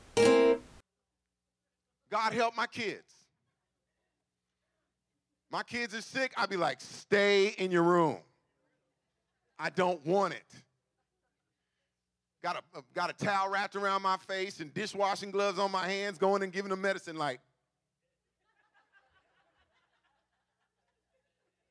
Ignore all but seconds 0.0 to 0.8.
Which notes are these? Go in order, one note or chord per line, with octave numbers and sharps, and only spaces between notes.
A#3 C4 E4 A#4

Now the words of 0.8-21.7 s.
God help my kids. My kids are sick, I'd be like, stay in your room. I don't want it. Got a, got a towel wrapped around my face and dishwashing gloves on my hands, going and giving them medicine like,